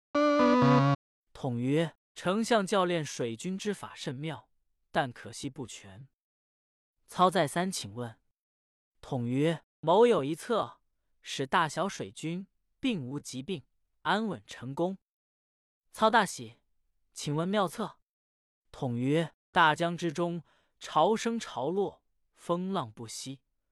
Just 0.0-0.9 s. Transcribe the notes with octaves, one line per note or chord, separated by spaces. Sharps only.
D4
B3
C#3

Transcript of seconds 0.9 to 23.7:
统曰：“丞相教练水军之法甚妙，但可惜不全。”操再三请问，统曰：“某有一策，使大小水军并无疾病，安稳成功。”操大喜，请问妙策。统曰：“大江之中，潮生潮落，风浪不息，